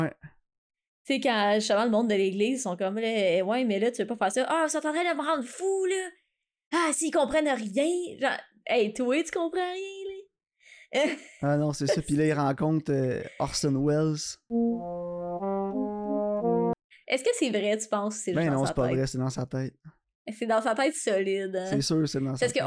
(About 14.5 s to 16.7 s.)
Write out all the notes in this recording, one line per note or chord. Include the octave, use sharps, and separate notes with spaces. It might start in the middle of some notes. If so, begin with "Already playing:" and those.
Already playing: A#3
F3
G3
G#3 C4
C#4
F3 A#3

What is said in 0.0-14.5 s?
Ouais. Tu sais, quand justement le monde de l'église ils sont comme, là, eh, ouais, mais là, tu veux pas faire ça. Ah, ils sont en train de me rendre fou, là. Ah, s'ils comprennent rien. Genre, hey, toi, tu comprends rien, là. Ah non, c'est ça. Puis là, il rencontre euh, Orson Welles.